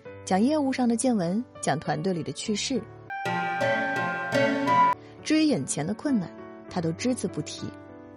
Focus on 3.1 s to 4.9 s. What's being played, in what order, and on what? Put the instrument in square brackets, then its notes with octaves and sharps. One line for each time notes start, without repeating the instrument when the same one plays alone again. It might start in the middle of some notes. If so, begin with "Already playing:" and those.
Already playing: [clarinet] G5
[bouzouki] F3
A3 C#4
F3
A3 C#4
[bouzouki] F3 [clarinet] B5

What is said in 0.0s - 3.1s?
讲业务上的见闻，讲团队里的趣事，